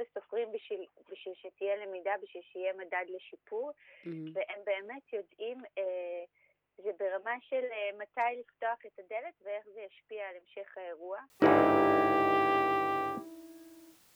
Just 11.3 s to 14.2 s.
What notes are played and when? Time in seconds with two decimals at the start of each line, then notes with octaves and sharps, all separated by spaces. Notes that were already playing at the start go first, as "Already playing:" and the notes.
11.42 G1 C#2 G#2 D#4 E4 G4 D5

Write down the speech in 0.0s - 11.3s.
וסופרים בשביל, בשביל שתהיה למידה, בשביל שיהיה מדד לשיפור, mm-hmm. והם באמת יודעים, אה, זה ברמה של אה, מתי לפתוח את הדלת ואיך זה ישפיע על המשך האירוע,